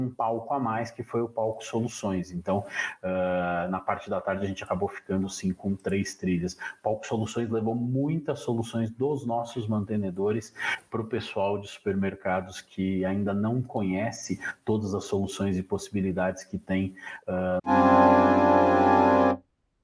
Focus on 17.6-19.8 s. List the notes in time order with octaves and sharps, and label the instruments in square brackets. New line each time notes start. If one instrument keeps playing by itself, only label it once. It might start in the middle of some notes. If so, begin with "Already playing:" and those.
[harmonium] F#2 G3 C4 D4 F4 G#5